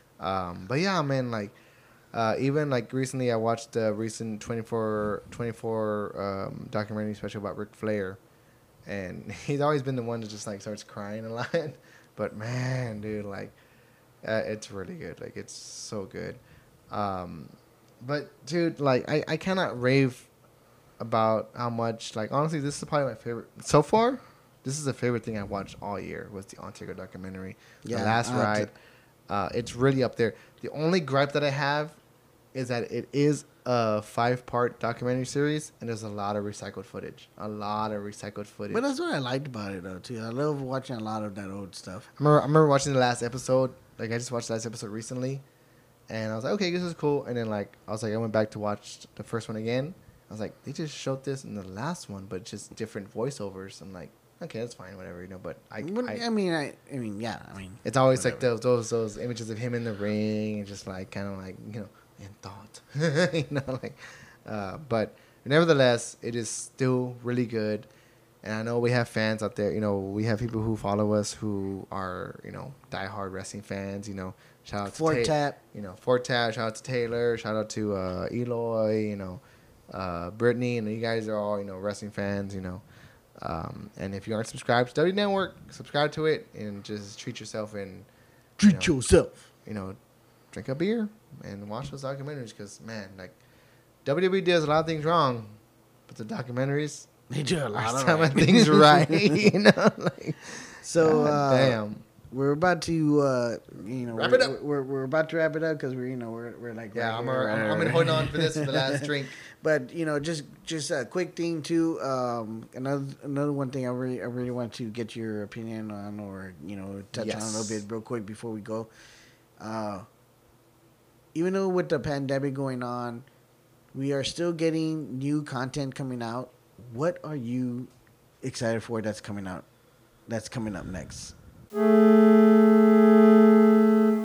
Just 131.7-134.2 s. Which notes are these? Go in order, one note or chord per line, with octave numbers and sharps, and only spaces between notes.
A3 G#4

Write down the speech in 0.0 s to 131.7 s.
Um, but yeah, man, like uh, even like recently, I watched the recent 24, 24 um, documentary special about Ric Flair, and he's always been the one that just like starts crying a lot. but man, dude, like uh, it's really good. Like it's so good. Um, but dude, like I, I cannot rave about how much like honestly this is probably my favorite so far. This is the favorite thing I watched all year was the Ontario documentary. Yeah, the last I have to- ride. Uh, it's really up there. The only gripe that I have is that it is a five part documentary series and there's a lot of recycled footage. A lot of recycled footage. But that's what I liked about it though too. I love watching a lot of that old stuff. I remember, I remember watching the last episode. Like I just watched the last episode recently, and I was like, okay, this is cool. And then like I was like, I went back to watch the first one again. I was like, they just showed this in the last one, but just different voiceovers. I'm like, okay, that's fine, whatever, you know. But I, I, I mean, I, I mean, yeah, I mean, it's always like those those those images of him in the ring and just like kind of like you know in thought, you know, like. Uh, but nevertheless, it is still really good. And I know we have fans out there. You know, we have people who follow us who are you know diehard wrestling fans. You know, shout out to Fort Ta-. You know, Fort Tap. Shout out to Taylor. Shout out to uh, Eloy. You know, uh, Brittany. And you guys are all you know wrestling fans. You know. Um, and if you aren't subscribed to W Network, subscribe to it and just treat yourself and treat know, yourself. you know, drink a beer and watch those documentaries because man, like WWE does a lot of things wrong, but the documentaries They do a lot of right. things right. you know, like So uh, damn. We're about to, uh, you know, Wrap we're, it up. We're, we're about to wrap it up because we're, you know, we're, we're like, Yeah, right I'm, here, I'm, right I'm holding on for this for the last drink. But you know, just just a quick thing too. Um, another another one thing I really I really want to get your opinion on, or you know, touch on a little bit real quick before we go. Uh, even though with the pandemic going on, we are still getting new content coming out. What are you excited for? That's coming out. That's coming up next.